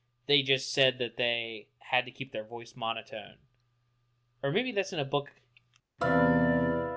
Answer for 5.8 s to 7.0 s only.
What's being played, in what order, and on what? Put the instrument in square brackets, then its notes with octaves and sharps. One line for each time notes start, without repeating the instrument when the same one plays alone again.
[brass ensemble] E2 [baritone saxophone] C3 [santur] B4 E5 F5 [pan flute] D5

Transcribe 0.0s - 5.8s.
They just said that they had to keep their voice monotone. Or maybe that's in a book